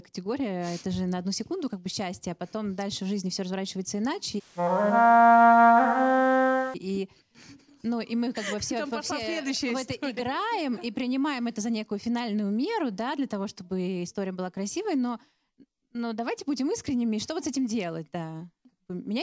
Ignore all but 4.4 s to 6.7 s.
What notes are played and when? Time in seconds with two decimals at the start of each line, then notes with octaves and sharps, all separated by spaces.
4.58 F3
4.68 F#3
4.79 G#3
4.90 A#3
5.79 C4
5.86 A#3
5.94 C4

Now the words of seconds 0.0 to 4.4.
категория. Это же на одну секунду, как бы, счастье, а потом дальше в жизни все разворачивается иначе,